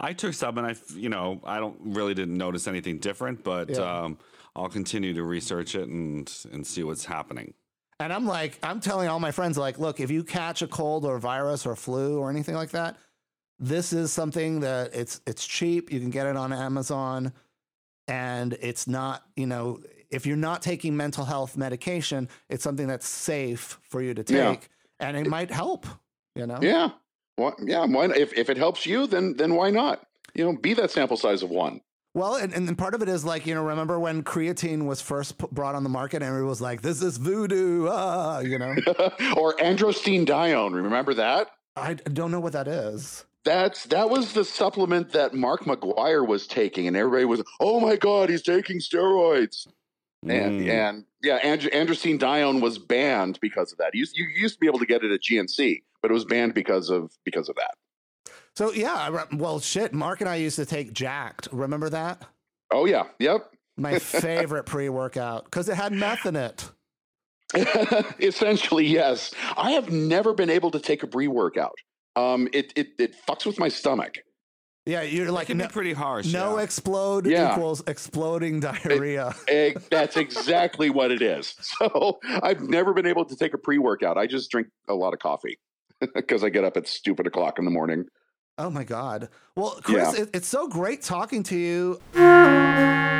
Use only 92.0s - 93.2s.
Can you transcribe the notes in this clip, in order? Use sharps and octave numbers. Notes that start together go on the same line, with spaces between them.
D#3 F4
C#4
C#4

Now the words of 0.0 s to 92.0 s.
I took some and I, you know, I don't really didn't notice anything different, but Yeah. um, I'll continue to research it and and see what's happening. And I'm like, I'm telling all my friends, like, look, if you catch a cold or a virus or flu or anything like that, this is something that it's it's cheap. You can get it on Amazon, and it's not, you know, if you're not taking mental health medication, it's something that's safe for you to take, Yeah. and it might help. You know, Yeah. What? Yeah. Why? If if it helps you, then then why not? You know, be that sample size of one. Well, and, and part of it is like, you know, remember when creatine was first p- brought on the market and everyone was like, this is voodoo, ah, you know? or androstenedione. Remember that? I don't know what that is. That's that was the supplement that Mark McGwire was taking, and everybody was, "Oh my God, he's taking steroids!" And Mm. and yeah, and, androstenedione was banned because of that. You, used- you used to be able to get it at GNC, but it was banned because of because of that. So, yeah, I re- well, shit, Mark and I used to take Jacked. Remember that? Oh yeah, yep. My favorite pre workout because it had meth in it. Essentially, yes. I have never been able to take a pre workout. Um, it, it it fucks with my stomach. Yeah, you're It like, can no, be pretty harsh. no yeah. explode Yeah. equals exploding diarrhea. Eh, that's exactly what it is. So I've never been able to take a pre workout. I just drink a lot of coffee because I get up at stupid o'clock in the morning. Oh my God. Well, Chris, Yeah. it, it's so great talking to you.